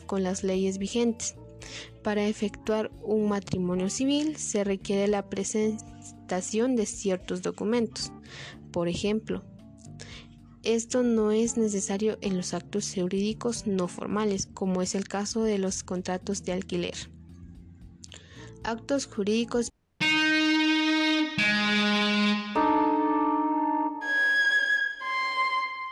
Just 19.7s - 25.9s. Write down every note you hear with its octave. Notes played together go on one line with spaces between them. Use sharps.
D#4
G#3
D4 D#4 A4
G#6
C6